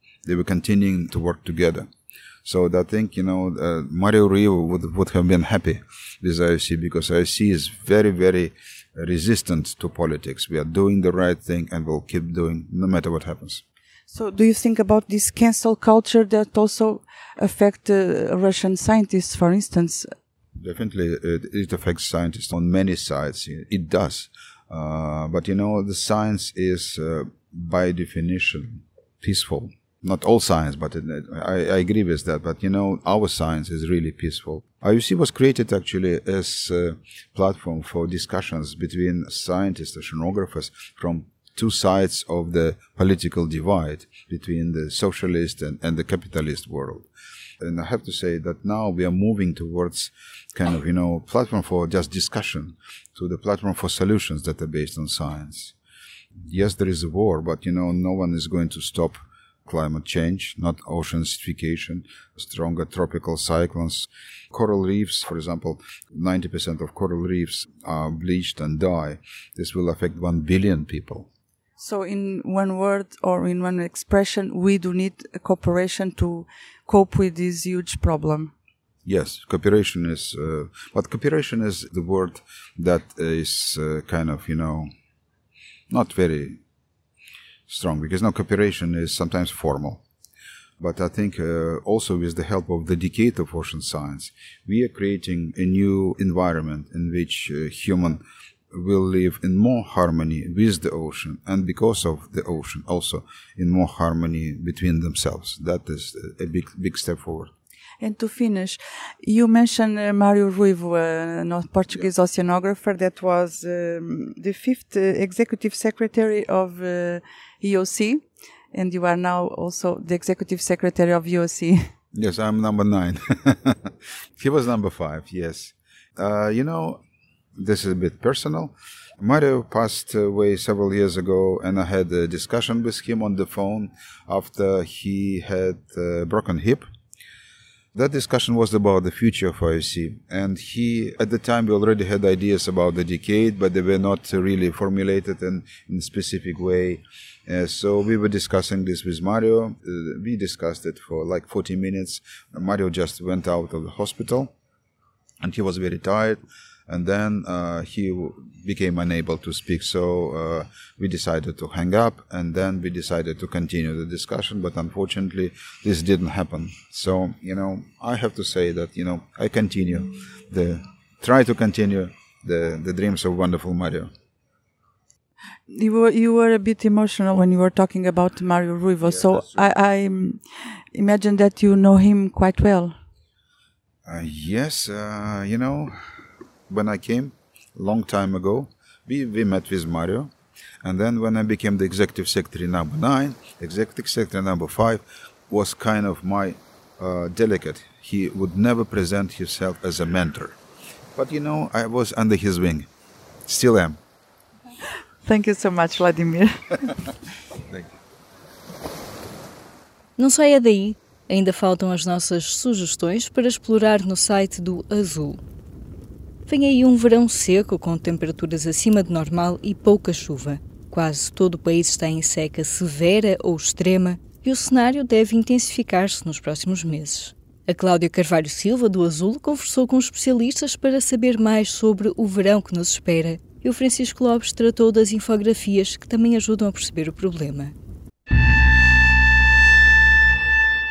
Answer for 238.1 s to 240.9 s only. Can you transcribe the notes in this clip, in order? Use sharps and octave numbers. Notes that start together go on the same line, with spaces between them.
B1 A5